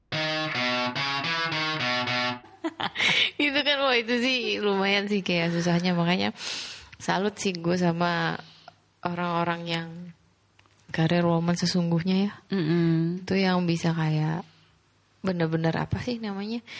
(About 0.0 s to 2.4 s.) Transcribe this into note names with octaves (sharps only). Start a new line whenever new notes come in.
D#3
B2
C#3
E3
D#3
B2
B2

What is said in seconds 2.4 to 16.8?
itu kan wah itu sih lumayan sih kayak susahnya makanya salut sih gue sama orang-orang yang karir woman sesungguhnya ya. Mm-mm. Itu yang bisa kayak bener-bener apa sih namanya